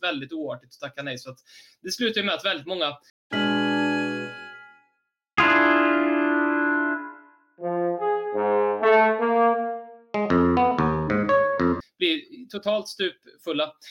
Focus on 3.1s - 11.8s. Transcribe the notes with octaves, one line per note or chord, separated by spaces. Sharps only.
B2 G#3 D4 G#5 F6 B6 F#7
D4 E4 F4 G#4
F3
G#4
G#2
A3
A#3
G#3
F2
B3
D#2
G#2
C#5
F2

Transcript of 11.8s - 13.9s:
blir totalt stupfulla.